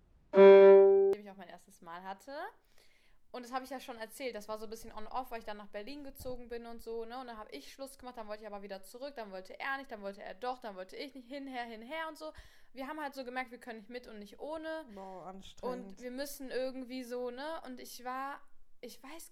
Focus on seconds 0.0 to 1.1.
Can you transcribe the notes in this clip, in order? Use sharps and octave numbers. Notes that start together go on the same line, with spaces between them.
G3